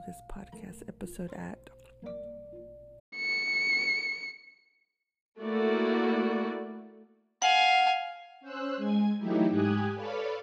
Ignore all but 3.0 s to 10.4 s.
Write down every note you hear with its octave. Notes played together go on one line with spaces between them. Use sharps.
C#7
A3 A#3 E4 F#4 D5
F5 F#5 G#5
C#4 C5 E6 F#6
G#3 G#5 G#6
E3 F#3 A3 D#4 E4 G4
G#2 G4 G#5 D#6 F#6 G#6
A4 B4 C#5 D5 F5 B5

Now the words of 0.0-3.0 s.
this podcast episode at.